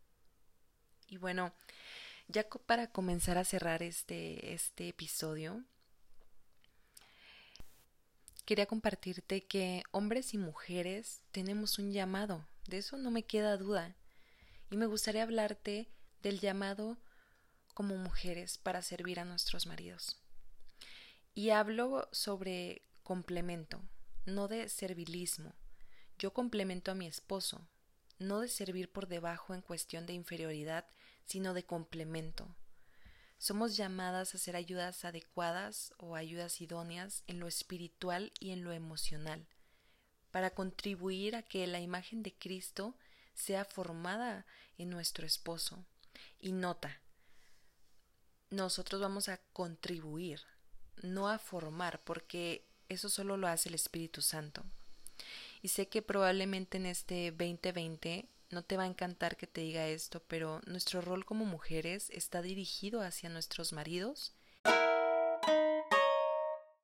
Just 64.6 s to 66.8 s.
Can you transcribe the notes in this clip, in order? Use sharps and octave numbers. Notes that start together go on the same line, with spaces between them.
E4 A#4 E5 F#5
D#4 B5
C#5 D#5 A#5